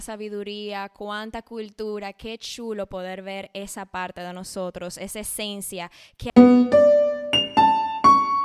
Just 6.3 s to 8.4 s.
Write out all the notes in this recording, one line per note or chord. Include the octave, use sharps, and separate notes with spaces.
B3
D5
F7
A5
C#6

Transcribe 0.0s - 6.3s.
sabiduría, cuánta cultura, qué chulo poder ver esa parte de nosotros, esa esencia que